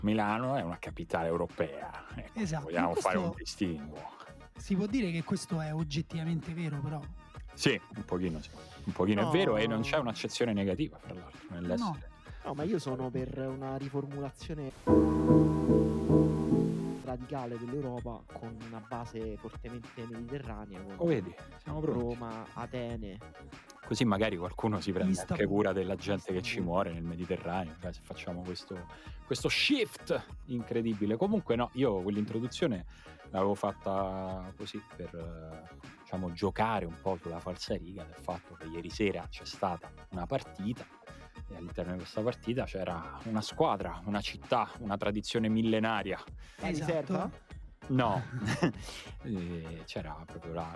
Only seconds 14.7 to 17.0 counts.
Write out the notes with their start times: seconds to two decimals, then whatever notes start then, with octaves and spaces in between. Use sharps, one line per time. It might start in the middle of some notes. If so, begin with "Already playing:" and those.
14.87 D#2 D#3 A3 E4 B4
15.27 D#2 D#3 A3 E4 B4
15.68 D#2 D#3 A3 E4 B4
16.09 D#2 D#3 A3 E4 B4
16.50 C3 E3 A3